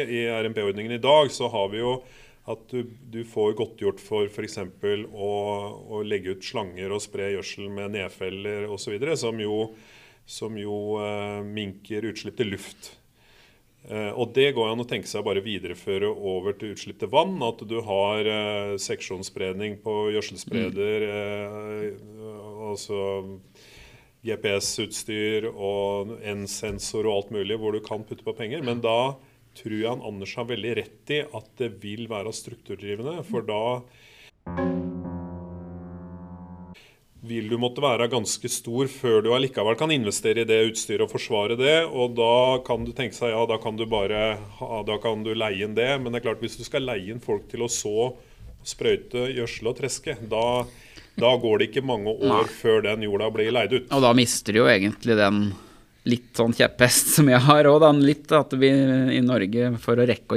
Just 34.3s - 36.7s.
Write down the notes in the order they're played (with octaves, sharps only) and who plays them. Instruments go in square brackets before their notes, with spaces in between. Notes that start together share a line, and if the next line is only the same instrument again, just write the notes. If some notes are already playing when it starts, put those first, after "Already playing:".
[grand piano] F2
[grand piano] F#2 [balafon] F3 C4 F#4 C#5
[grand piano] F2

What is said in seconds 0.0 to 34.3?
I RMP-ordningen i dag så har vi jo at du, du får godtgjort for f.eks. Å, å legge ut slanger og spre gjødsel med nedfeller osv., som jo, som jo uh, minker utslipp til luft. Uh, og det går an å tenke seg å bare videreføre over til utslipp til vann. At du har uh, seksjonsspredning på gjødselspreder, uh, altså GPS-utstyr og N-sensor og alt mulig hvor du kan putte på penger. Men da tror jeg Anders har veldig rett i at det vil være strukturdrivende. For da